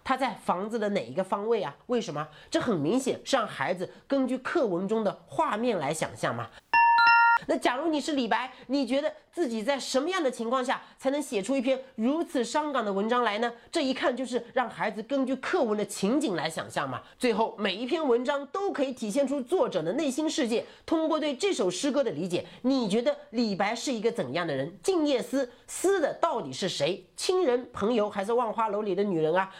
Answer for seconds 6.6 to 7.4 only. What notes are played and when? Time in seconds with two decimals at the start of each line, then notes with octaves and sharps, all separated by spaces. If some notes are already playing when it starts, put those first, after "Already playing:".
6.74 A#5 A6
6.98 F6
7.07 A#5 A#6